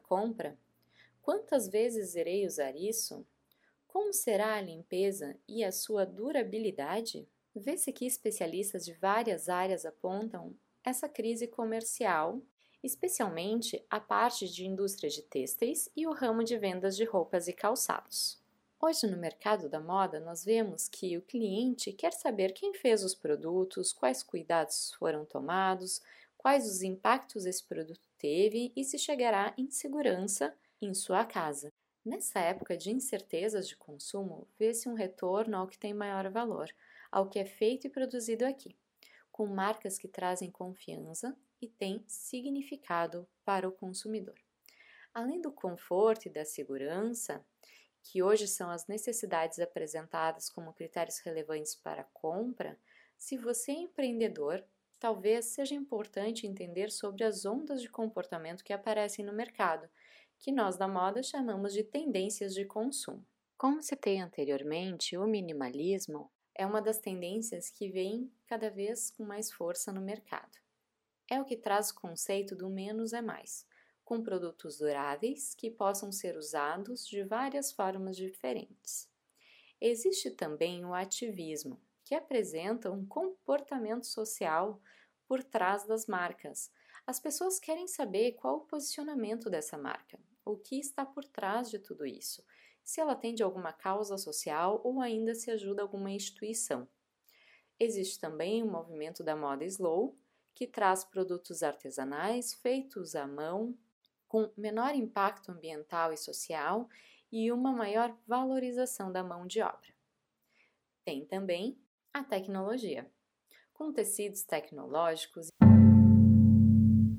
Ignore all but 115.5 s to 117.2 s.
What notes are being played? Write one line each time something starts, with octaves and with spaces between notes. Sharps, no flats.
A1 G2 C3 A3